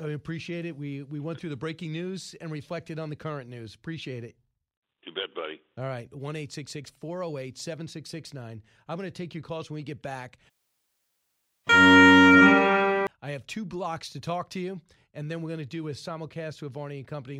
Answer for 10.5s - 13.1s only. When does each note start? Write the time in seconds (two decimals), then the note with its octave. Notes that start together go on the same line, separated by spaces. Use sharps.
11.69 F#2 A#4
12.37 G3